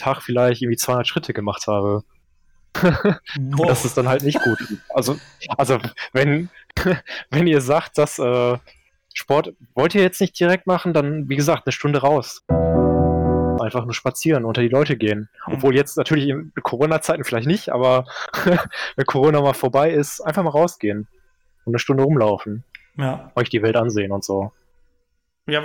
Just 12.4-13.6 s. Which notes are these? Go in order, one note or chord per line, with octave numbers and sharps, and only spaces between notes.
E2 B4 E5
B2 B3 D4
E2
B2 B3 D4